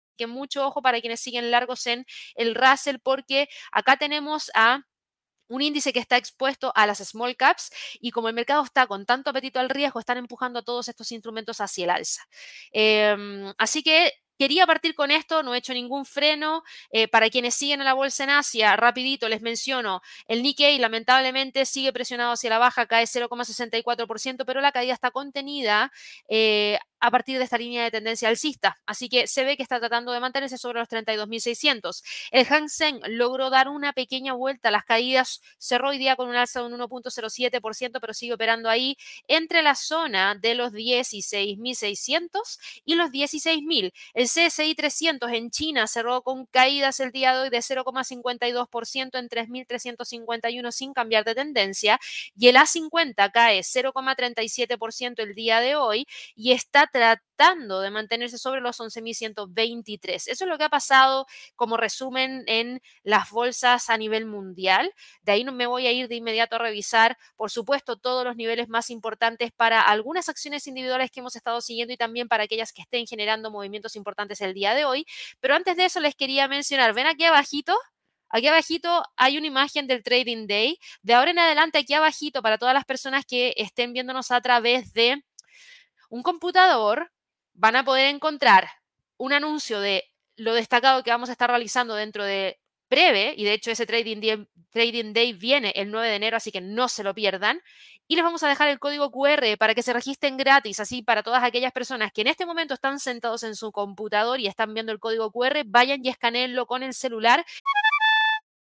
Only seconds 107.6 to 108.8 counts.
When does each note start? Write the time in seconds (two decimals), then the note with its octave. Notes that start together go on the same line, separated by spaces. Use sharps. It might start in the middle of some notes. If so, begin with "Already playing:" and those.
107.66 C#6
107.74 G#5
107.83 A5
107.91 D6
108.00 A5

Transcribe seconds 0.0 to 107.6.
que mucho ojo para quienes siguen largos en el Russell, porque acá tenemos a un índice que está expuesto a las small caps y como el mercado está con tanto apetito al riesgo, están empujando a todos estos instrumentos hacia el alza. Em, así que Quería partir con esto, no he hecho ningún freno. Eh, para quienes siguen a la bolsa en Asia, rapidito les menciono, el Nikkei lamentablemente sigue presionado hacia la baja, cae 0,64%, pero la caída está contenida. Eh, a partir de esta línea de tendencia alcista. Así que se ve que está tratando de mantenerse sobre los 32.600. El Hang Seng logró dar una pequeña vuelta. Las caídas cerró hoy día con un alza de un 1.07%, pero sigue operando ahí entre la zona de los 16.600 y los 16.000. El CSI 300 en China cerró con caídas el día de hoy de 0,52% en 3.351 sin cambiar de tendencia y el A50 cae 0,37% el día de hoy y está tratando de mantenerse sobre los 11.123. Eso es lo que ha pasado como resumen en las bolsas a nivel mundial. De ahí me voy a ir de inmediato a revisar, por supuesto, todos los niveles más importantes para algunas acciones individuales que hemos estado siguiendo y también para aquellas que estén generando movimientos importantes el día de hoy. Pero antes de eso les quería mencionar, ven aquí abajito, Aquí abajito hay una imagen del Trading Day. De ahora en adelante, aquí abajito, para todas las personas que estén viéndonos a través de un computador, van a poder encontrar un anuncio de lo destacado que vamos a estar realizando dentro de breve, y de hecho ese trading day, trading day, viene el 9 de enero, así que no se lo pierdan. Y les vamos a dejar el código QR para que se registren gratis, así para todas aquellas personas que en este momento están sentados en su computador y están viendo el código QR, vayan y escaneenlo con el celular,